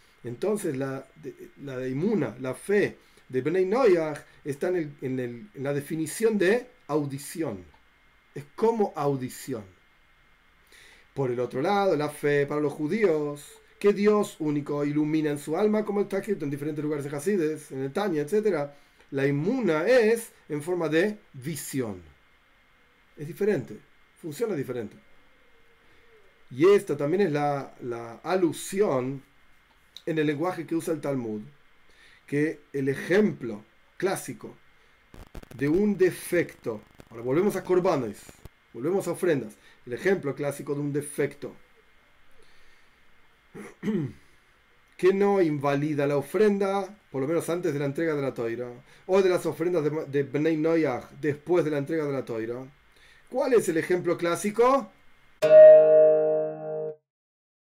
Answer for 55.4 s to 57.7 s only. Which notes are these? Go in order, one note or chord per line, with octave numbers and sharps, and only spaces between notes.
D#3 G#3 A#3